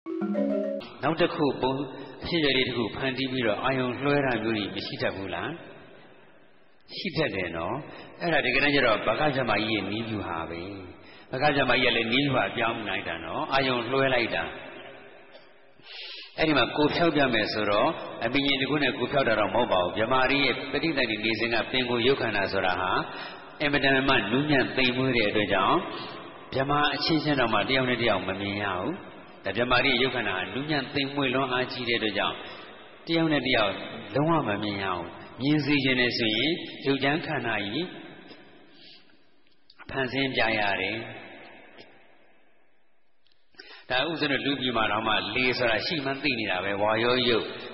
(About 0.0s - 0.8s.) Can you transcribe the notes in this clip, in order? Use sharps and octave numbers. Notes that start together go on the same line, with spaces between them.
E4 F#4
G3 G#3
G#3 C#4 B4 C#5 D5
G4 D5 D#5
C#5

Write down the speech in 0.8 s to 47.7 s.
နောက်တစ်ခုပုံဖြစ်ရလေးတစ်ခုဖန်တီးပြီးတော့အာယုံလွှဲတာမျိုးကြီးမရှိတတ်ဘူးလားရှိတတ်တယ်နော်အဲ့ဒါဒီကနေ့ကျတော့ဘဂဇမကြီးရဲ့နီးပြူဟာပဲဘဂဇမကြီးကလည်းနီးပြူဟာပြောင်းလိုက်တာနော်အာယုံလွှဲလိုက်တာအဲ့ဒီမှာကိုဖြောက်ပြမယ်ဆိုတော့အပင်ကြီးတခုနဲ့ကိုဖြောက်တာတော့မဟုတ်ပါဘူးမြမာရီရဲ့ပဋိသန္ဓေနေစဉ်ကပင်ကိုရုပ်ခန္ဓာဆိုတာဟာအင်မတန်မှနူးညံ့သိမ်မွေးတဲ့အတွက်ကြောင့်မြမာအချင်းချင်းတော့မှတယောက်နဲ့တယောက်မမြင်ရဘူးဒါမြမာရီရုပ်ခန္ဓာဟာနူးညံ့သိမ်မွေးလွန်အားကြီးတဲ့အတွက်ကြောင့်တယောက်နဲ့တယောက်လုံးဝမမြင်ရဘူးမြင်စေခြင်းနဲ့ဆိုရင်ရုပ်ချမ်းခန္ဓာကြီးဖန်ဆင်းပြရတယ်ဒါဥစ္စရလူပြည်မှာတော့မှလေဆိုတာရှိမှသိနေတာပဲဝါရောယုတ်